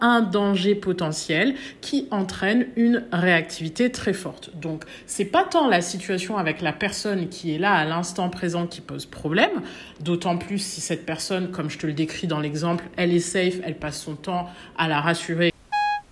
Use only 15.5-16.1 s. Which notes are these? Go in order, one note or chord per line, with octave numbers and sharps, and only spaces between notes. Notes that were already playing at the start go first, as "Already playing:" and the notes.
G#5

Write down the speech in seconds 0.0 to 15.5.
un danger potentiel qui entraîne une réactivité très forte. Donc c'est pas tant la situation avec la personne qui est là à l'instant présent qui pose problème, d'autant plus si cette personne, comme je te le décris dans l'exemple, elle est safe, elle passe son temps à la rassurer,